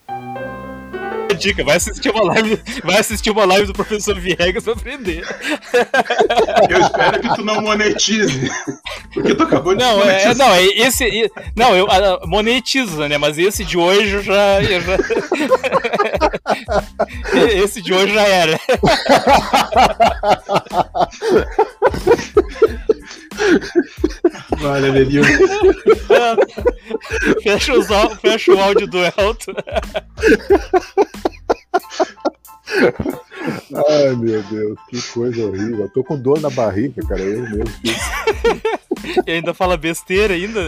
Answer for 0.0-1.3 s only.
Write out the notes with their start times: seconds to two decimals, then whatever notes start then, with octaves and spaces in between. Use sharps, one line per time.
0.09 B2 G5
0.36 C2 C5
0.63 C4
0.92 A3 F#4
1.02 G4
1.12 A4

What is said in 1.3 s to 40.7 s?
a dica, vai assistir uma live, vai assistir uma live do professor Viegas pra aprender. eu espero que tu não monetize. Porque tu acabou de Não, é, não, é esse, não, eu monetiza, né? Mas esse de hoje eu já, eu já... esse de hoje já era. Vale, Lelio. fecha, os, fecha o áudio do Elton. Ai, meu Deus, que coisa horrível. Eu tô com dor na barriga, cara. Eu mesmo. E ainda fala besteira ainda,